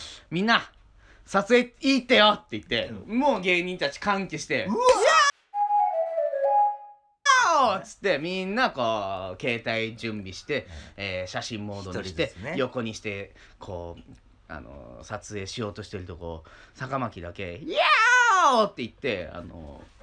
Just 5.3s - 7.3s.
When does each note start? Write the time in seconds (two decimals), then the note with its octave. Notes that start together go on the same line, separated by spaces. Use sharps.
5.54 G#5
5.66 G#5
5.79 F#5
5.92 E5
6.06 E5
6.18 D5
6.31 C#5
6.44 G#5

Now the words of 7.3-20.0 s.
っつってみんなこう携帯準備して、えー写真モードにして、ね横にしてこうあの撮影しようとしてるとこ坂巻だけ「イヤー!」って言ってあの